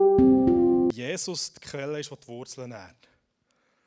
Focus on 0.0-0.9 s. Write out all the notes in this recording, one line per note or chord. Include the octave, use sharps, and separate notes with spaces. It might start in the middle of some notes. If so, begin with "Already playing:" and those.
Already playing: G4
C4
F4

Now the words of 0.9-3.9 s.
Jesus die Quelle ist, die die Wurzeln nährt.